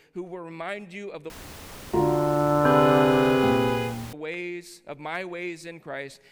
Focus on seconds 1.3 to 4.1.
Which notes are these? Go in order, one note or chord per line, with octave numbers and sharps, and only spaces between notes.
D3 F4 F#4 A#5
C3 G#4 B4 B5 G6
A#2 G5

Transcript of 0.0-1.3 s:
who will remind you of the